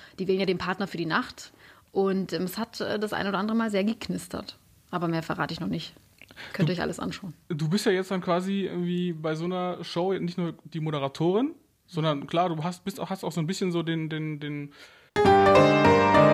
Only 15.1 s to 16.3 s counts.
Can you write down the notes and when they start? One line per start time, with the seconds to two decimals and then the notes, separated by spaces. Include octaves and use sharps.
15.16 G#4
15.25 G2 G4
15.46 D5
15.55 D3 G#3 D#4 C5
15.84 G2 A#4
16.14 D3 G#3 D#4 D5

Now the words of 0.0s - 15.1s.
Die wählen ja den Partner für die Nacht. Und ähm, es hat äh, das ein oder andere Mal sehr geknistert. Aber mehr verrate ich noch nicht. Könnt ihr euch alles anschauen. Du bist ja jetzt dann quasi irgendwie bei so einer Show nicht nur die Moderatorin, sondern klar, du hast, bist auch, hast auch so ein bisschen so den, den, den,